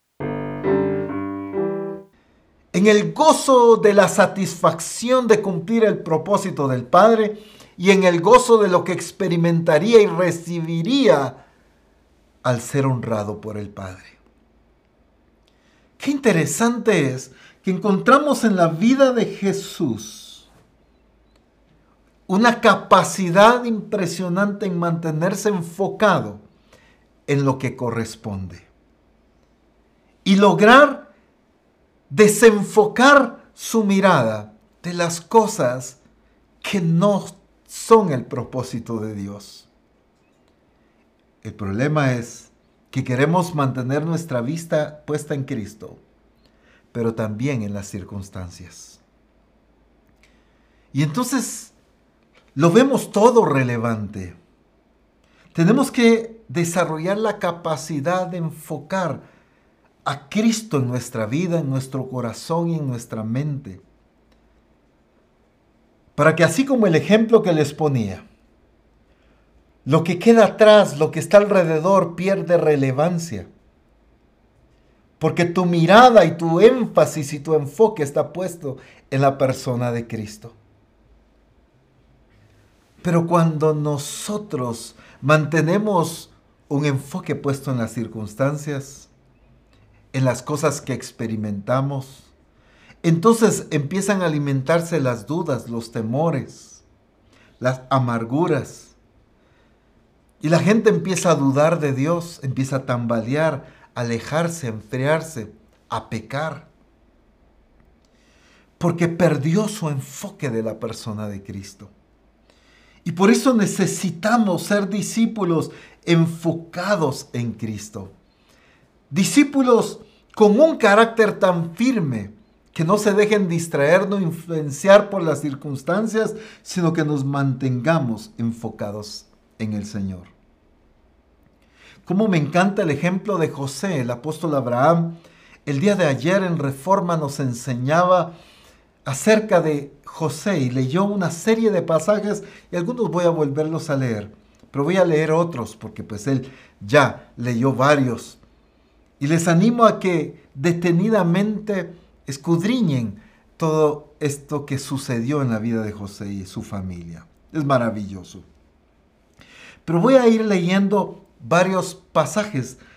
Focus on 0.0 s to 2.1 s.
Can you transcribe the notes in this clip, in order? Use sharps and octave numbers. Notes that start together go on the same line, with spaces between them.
G1
F#2 D3 G3
G2
E3 G3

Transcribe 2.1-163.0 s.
en el gozo de la satisfacción de cumplir el propósito del Padre y en el gozo de lo que experimentaría y recibiría al ser honrado por el Padre. Qué interesante es que encontramos en la vida de Jesús una capacidad impresionante en mantenerse enfocado en lo que corresponde y lograr desenfocar su mirada de las cosas que no son el propósito de Dios. El problema es que queremos mantener nuestra vista puesta en Cristo, pero también en las circunstancias. Y entonces lo vemos todo relevante. Tenemos que desarrollar la capacidad de enfocar a Cristo en nuestra vida, en nuestro corazón y en nuestra mente. Para que así como el ejemplo que les ponía, lo que queda atrás, lo que está alrededor, pierde relevancia. Porque tu mirada y tu énfasis y tu enfoque está puesto en la persona de Cristo. Pero cuando nosotros mantenemos un enfoque puesto en las circunstancias, en las cosas que experimentamos, entonces empiezan a alimentarse las dudas, los temores, las amarguras y la gente empieza a dudar de Dios, empieza a tambalear, a alejarse, a enfriarse, a pecar. Porque perdió su enfoque de la persona de Cristo. Y por eso necesitamos ser discípulos enfocados en Cristo. Discípulos con un carácter tan firme que no se dejen distraer no influenciar por las circunstancias, sino que nos mantengamos enfocados en el Señor. Como me encanta el ejemplo de José, el apóstol Abraham. El día de ayer en Reforma nos enseñaba acerca de José y leyó una serie de pasajes y algunos voy a volverlos a leer, pero voy a leer otros porque pues él ya leyó varios. Y les animo a que detenidamente escudriñen todo esto que sucedió en la vida de José y su familia. Es maravilloso. Pero voy a ir leyendo varios pasajes